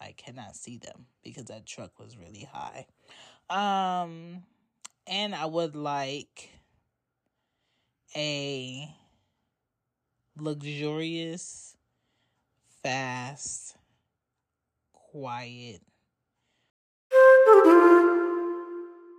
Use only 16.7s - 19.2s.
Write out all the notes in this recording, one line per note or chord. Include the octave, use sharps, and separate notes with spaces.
C5
A4
G4
E4
F4